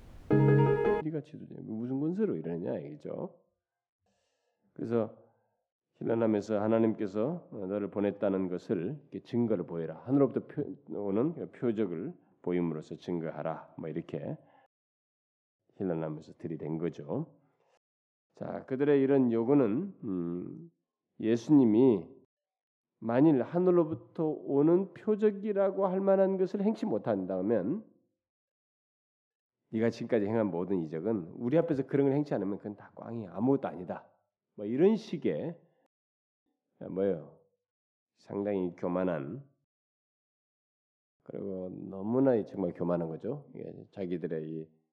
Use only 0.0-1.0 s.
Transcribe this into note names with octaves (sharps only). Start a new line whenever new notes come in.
C#3 G#3 D#4 G#4
A#4
G#4
A#4
G#4
A#4
G#3 G#4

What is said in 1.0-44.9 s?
네가 지도자 무슨 권세로 이러느냐 이죠. 그래서 힐난하면서 하나님께서 너를 보냈다는 것을 증거를 보여라. 하늘로부터 표, 오는 그 표적을 보임으로써 증거하라. 뭐 이렇게 힐난하면서 들이댄 거죠. 자, 그들의 이런 요구는 음, 예수님이 만일 하늘로부터 오는 표적이라고 할 만한 것을 행치 못한다면 네가 지금까지 행한 모든 이적은 우리 앞에서 그런 걸 행치 않으면 그건 다 꽝이 아무것도 아니다. 뭐 이런 식의 뭐요 상당히 교만한 그리고 너무나 정말 교만한 거죠. 자기들의 이